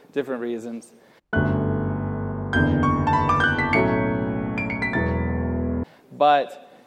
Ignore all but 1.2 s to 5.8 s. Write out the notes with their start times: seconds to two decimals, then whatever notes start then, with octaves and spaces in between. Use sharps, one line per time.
1.33 G1 F#2 D3 A3 F#6
2.53 F#1 E2 D3 G6
2.83 C#6
3.07 A5
3.13 B5
3.29 D6
3.40 G6
3.44 F#6
3.59 B6
3.73 B1 A2 F#3 A3 C#4 C#7
4.58 D7
4.70 C#7
4.82 B6
4.93 E1 E2 B2 F#3 B3 A6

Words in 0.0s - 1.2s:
different reasons.